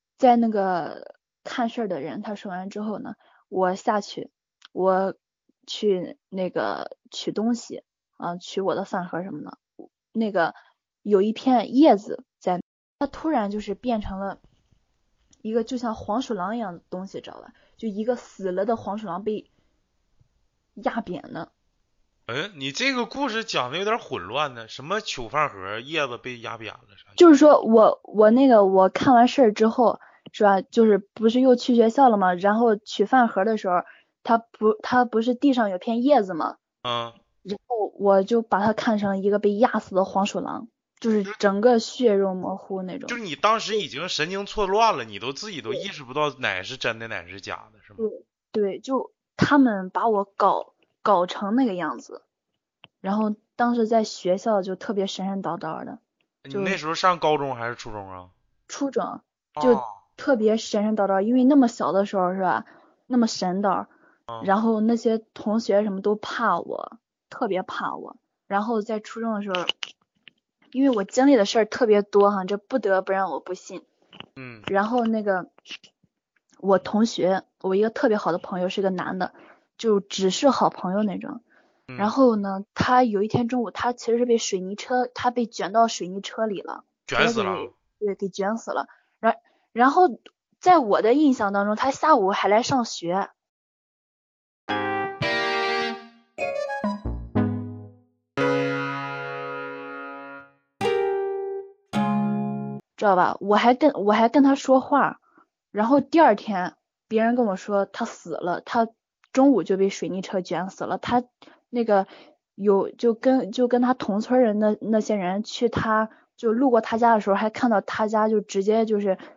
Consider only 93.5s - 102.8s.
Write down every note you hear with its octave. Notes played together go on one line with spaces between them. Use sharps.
G#2 C4 G4 G#5
A#3 E4 G4 D5
C#5 D#5 F5 C#7 D#7
D5
G#5
G#3 B5
A#1
G#2 G#3 B3
C#3 C#4 B4
G4 G#4 A#4
C#3 G#3 F4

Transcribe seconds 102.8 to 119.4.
知道吧？我还跟我还跟他说话。然后第二天，别人跟我说他死了，他中午就被水泥车卷死了。他那个有就跟就跟他同村人的那些人去，他就路过他家的时候，还看到他家就直接就是。